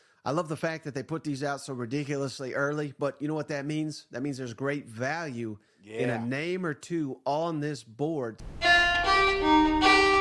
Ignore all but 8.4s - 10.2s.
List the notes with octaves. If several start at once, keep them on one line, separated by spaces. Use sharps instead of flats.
F4
G4
D#4
G4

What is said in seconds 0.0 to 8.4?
I love the fact that they put these out so ridiculously early. But you know what that means? That means there's great value yeah. in a name or two on this board.